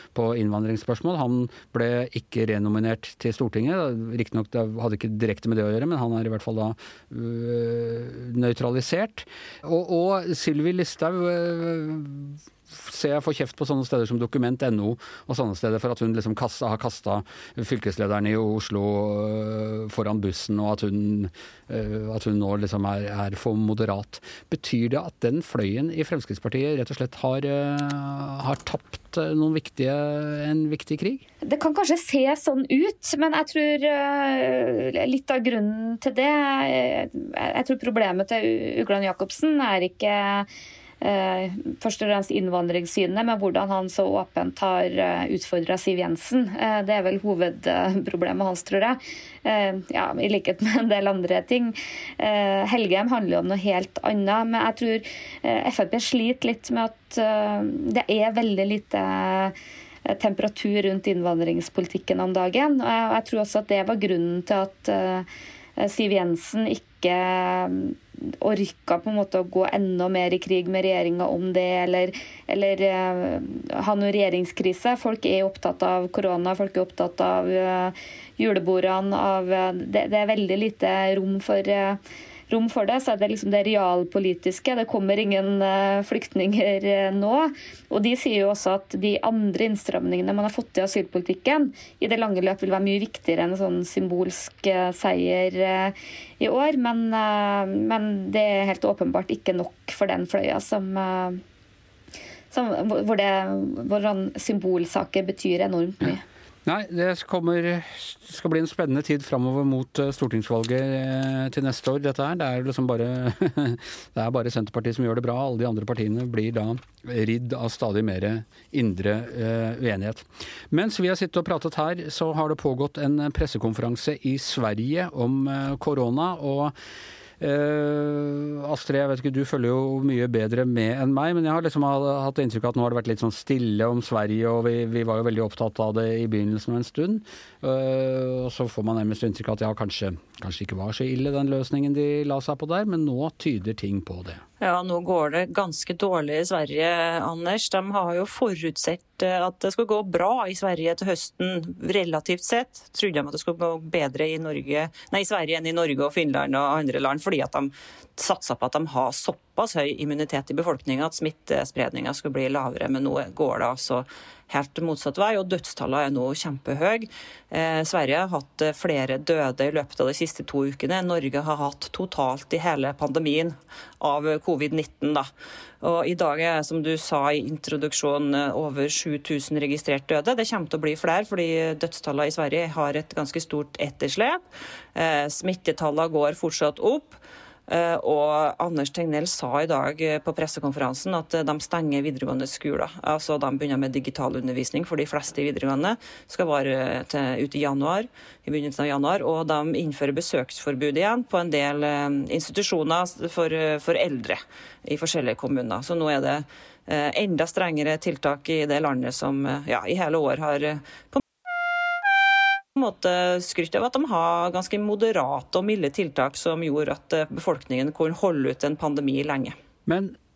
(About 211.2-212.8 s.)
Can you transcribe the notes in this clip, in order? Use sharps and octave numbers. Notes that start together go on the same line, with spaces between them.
F5
G5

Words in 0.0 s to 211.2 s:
på innvandringsspørsmål. Han ble ikke renominert til Stortinget. Riktignok hadde ikke direkte med det å gjøre, men han er i hvert fall da nøytralisert. Og, og Sylvi Listhaug ser jeg får kjeft på sånne steder som Dokument.no og sånne steder for at hun liksom kasta, har kasta fylkeslederen i Oslo øh, foran bussen, og at hun, øh, at hun nå liksom er, er, for moderat. Betyr det at den fløyen i Fremskrittspartiet rett og slett har, øh, har tapt viktige, en viktig krig? Det kan kanskje se sånn ut, men jeg tror litt av grunnen til det Jeg tror problemet til Ugland Jacobsen er ikke Eh, først og fremst innvandringssynet, men hvordan han så åpent har eh, utfordra Siv Jensen. Eh, det er vel hovedproblemet hans, tror jeg. Ja, I likhet med en del andre ting. Helgheim handler jo om noe helt annet, men jeg tror Frp sliter litt med at det er veldig lite temperatur rundt innvandringspolitikken om dagen. Og jeg tror også at det var grunnen til at Siv Jensen ikke orka på en måte å gå enda mer i krig med regjeringa om det, eller, eller uh, ha noen regjeringskrise. Folk er opptatt av korona, folk er opptatt av uh, julebordene. Uh, det, det, er veldig lite rom for rom for det, så er det liksom det realpolitiske. Det kommer ingen uh, flyktninger uh, nå. Og de sier jo også at de andre innstramningene man har fått i asylpolitikken, i det lange løp vil være mye viktigere enn en sånn symbolsk uh, seier i år. Men, men, det er helt åpenbart ikke nok for den fløya som som, hvor, det, hvor symbolsaker betyr enormt mye. Nei, det kommer, skal bli en spennende tid framover mot eh, stortingsvalget eh, til neste år. Dette her. Det er liksom bare Det er bare Senterpartiet som gjør det bra. Alle de andre partiene blir da ridd av stadig mer indre uh, uenighet. Mens vi har sittet og pratet her, så har det pågått en pressekonferanse i Sverige om korona. og Astrid, jeg vet ikke, du følger jo mye bedre med enn meg, men jeg har liksom hatt inntrykk av at nå har det vært litt sånn stille om Sverige, og vi, vi var jo veldig opptatt av det i begynnelsen av en stund. Uh, og så får man nærmest inntrykk av at ja, kanskje, kanskje ikke var så ille den løsningen de la seg på der, men nå tyder ting på det. Ja, nå går det ganske dårlig i Sverige, Anders. De har jo forutsett eh, at det skal gå bra i Sverige til høsten, relativt sett. Trodde de at det skulle gå bedre i, Norge, nei, i Sverige enn i Norge og Finland og andre land, fordi at de satsa på at de har såpass høy immunitet i befolkninga at smittespredninga skulle bli lavere, men nå går det altså helt motsatt vei, og dødstallene er nå kjempehøye. Eh, Sverige har hatt flere døde i løpet av de siste to ukene. Norge har hatt totalt i hele pandemien av covid-19. Og I dag er som du sa i introduksjonen, over 7000 registrert døde. Det kommer til å bli flere, fordi dødstallene i Sverige har et ganske stort etterslep. Eh, smittetallene går fortsatt opp. Eh, og Anders Tegnell sa i dag eh, på pressekonferansen at eh, de stenger videregående skoler. Altså De begynner med digitalundervisning for de fleste i videregående. Skal vare til ut i januar, i begynnelsen av januar. Og de innfører besøksforbud igjen på en del institusjoner for, for eldre i forskjellige kommuner. Så nå er det enda strengere tiltak i det landet som eh, ja, i hele år har eh, på